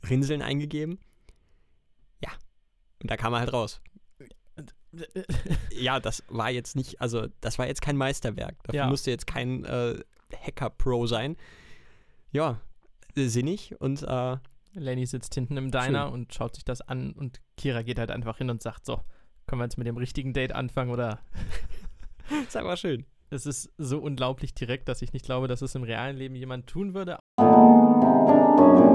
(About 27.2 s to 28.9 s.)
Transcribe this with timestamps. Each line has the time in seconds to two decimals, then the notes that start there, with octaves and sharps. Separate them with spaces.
27.38 A#2 D#3 A3 B3
27.53 G#3
28.02 C3
28.27 D4 G#4 A#4
28.58 F#2 B2 C#4 G#5
28.75 A#2 G3 C4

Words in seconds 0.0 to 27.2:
Rinseln eingegeben. Ja, und da kam er halt raus. ja, das war jetzt nicht, also das war jetzt kein Meisterwerk. Dafür ja. musste jetzt kein äh, Hacker-Pro sein. Ja, sinnig und äh, Lenny sitzt hinten im Diner Schön. und schaut sich das an und Kira geht halt einfach hin und sagt so, können wir jetzt mit dem richtigen Date anfangen oder? Sag mal schön. Es ist so unglaublich direkt, dass ich nicht glaube, dass es im realen Leben jemand tun würde,